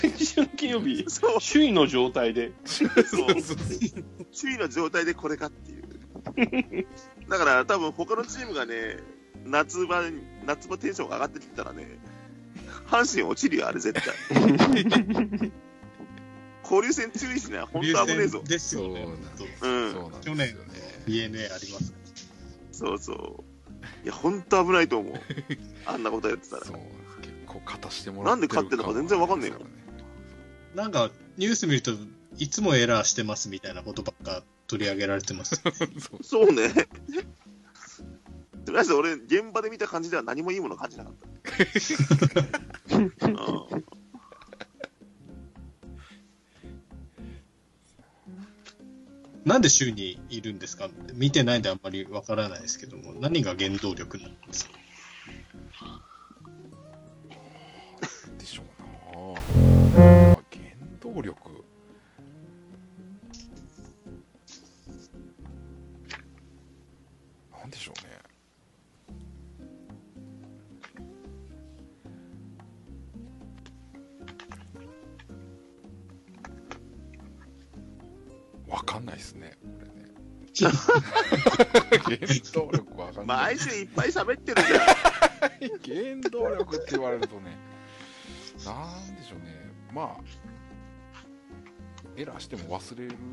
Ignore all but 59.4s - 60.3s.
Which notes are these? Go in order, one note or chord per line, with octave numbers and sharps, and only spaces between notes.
F1
F#2 F3